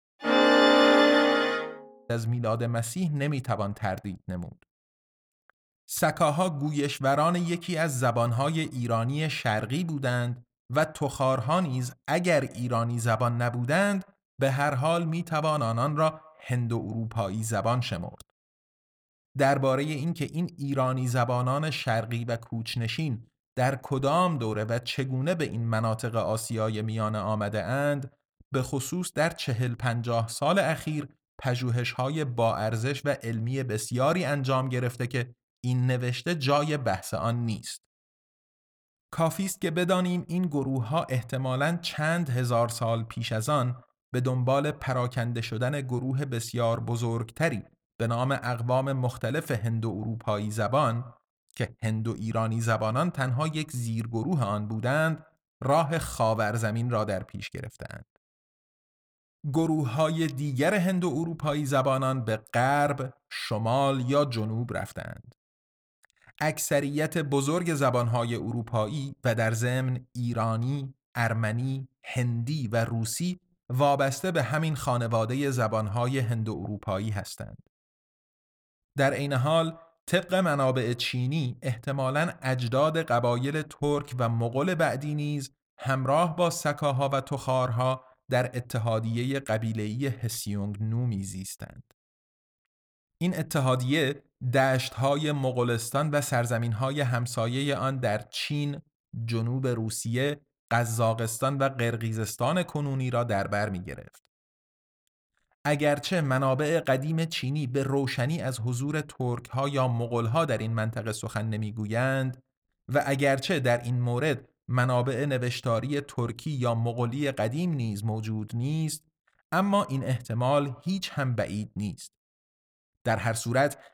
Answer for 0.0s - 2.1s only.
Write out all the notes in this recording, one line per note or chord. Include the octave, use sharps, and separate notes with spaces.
D#3 A#3 C4 D4 G#4 F#6 A6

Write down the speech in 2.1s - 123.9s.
از میلاد مسیح نمی‌توان تردید نمود. سکاها گویشوران یکی از زبانهای ایرانی شرقی بودند و تخارها نیز اگر ایرانی زبان نبودند به هر حال می‌توان آنان را هند و اروپایی زبان شمرد. درباره اینکه این ایرانی زبانان شرقی و کوچنشین در کدام دوره و چگونه به این مناطق آسیای میانه آمده اند به خصوص در چهل پنجاه سال اخیر پژوهش های با ارزش و علمی بسیاری انجام گرفته که این نوشته جای بحث آن نیست. کافی است که بدانیم این گروه ها احتمالاً چند هزار سال پیش از آن به دنبال پراکنده شدن گروه بسیار بزرگتری به نام اقوام مختلف هندو اروپایی زبان که هندو ایرانی زبانان تنها یک زیرگروه آن بودند راه خاورزمین را در پیش گرفتند. گروه های دیگر هندو اروپایی زبانان به غرب، شمال یا جنوب رفتند. اکثریت بزرگ زبانهای اروپایی و در ضمن ایرانی، ارمنی، هندی و روسی وابسته به همین خانواده زبانهای هندو اروپایی هستند. در عین حال طبق منابع چینی احتمالاً اجداد قبایل ترک و مغول بعدی نیز همراه با سکاها و تخارها در اتحادیه قبیله‌ای هسیونگ نو میزیستند. این اتحادیه دشتهای مغولستان و سرزمینهای همسایه آن در چین، جنوب روسیه، قزاقستان و قرقیزستان کنونی را در بر می گرفت. اگرچه منابع قدیم چینی به روشنی از حضور ترک ها یا مغول ها در این منطقه سخن نمی‌گویند و اگرچه در این مورد منابع نوشتاری ترکی یا مغولی قدیم نیز موجود نیست اما این احتمال هیچ هم بعید نیست در هر صورت